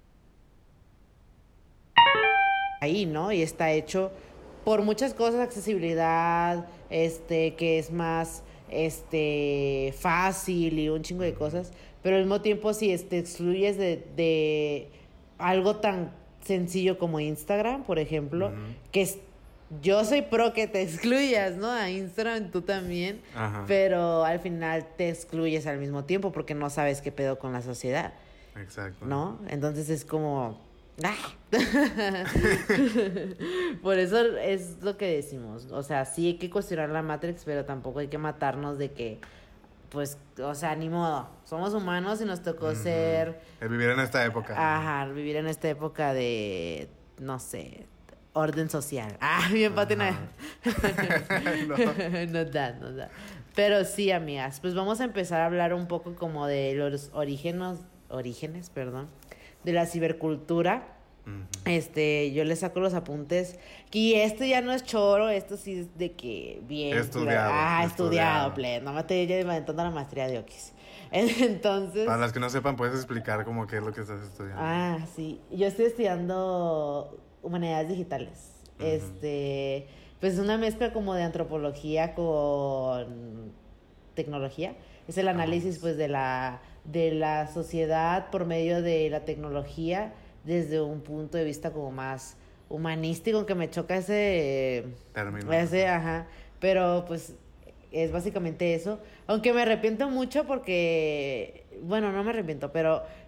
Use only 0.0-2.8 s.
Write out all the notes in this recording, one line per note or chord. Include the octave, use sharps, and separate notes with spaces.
A#5
C#5
A4
G5